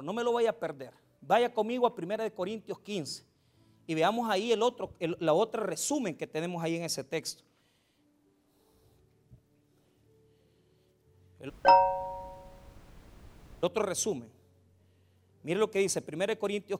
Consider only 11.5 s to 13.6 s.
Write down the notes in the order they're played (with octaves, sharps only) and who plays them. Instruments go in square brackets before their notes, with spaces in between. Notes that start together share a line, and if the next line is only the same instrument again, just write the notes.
[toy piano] C#5 F#5 A#5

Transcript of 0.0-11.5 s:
No me lo vaya a perder. Vaya conmigo a 1 Corintios 15 y veamos ahí el otro, la otra resumen que tenemos ahí en ese texto. El